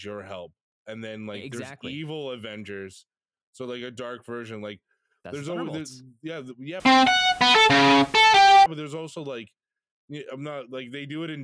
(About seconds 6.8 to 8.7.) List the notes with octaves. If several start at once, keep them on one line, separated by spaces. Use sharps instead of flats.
C4
F#5
B3
A4
C#3
A4
G4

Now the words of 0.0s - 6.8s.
your help," and then like Exactly. there's evil Avengers, so like a dark version. Like That's there's always there's, yeah yeah,